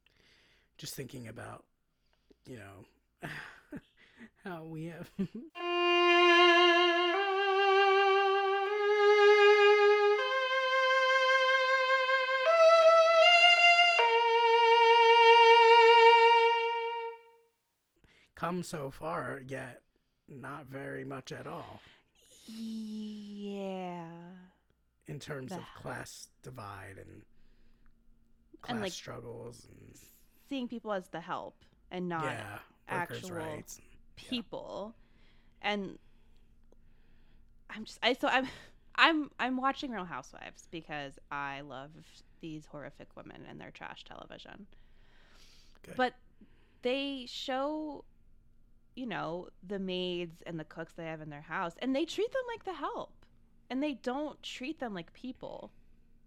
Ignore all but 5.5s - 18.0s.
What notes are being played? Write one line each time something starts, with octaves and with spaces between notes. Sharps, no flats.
F4
G4
G#4
C5
E5
E5
F5
F5
A#4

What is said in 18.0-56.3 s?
come so far, yet not very much at all. Yeah. In terms the... of class divide and class and like struggles and seeing people as the help and not yeah, actual rights. people. Yeah. And I'm just I so I'm I'm I'm watching Real Housewives because I love these horrific women and their trash television. Good. But they show you know, the maids and the cooks they have in their house, and they treat them like the help, and they don't treat them like people.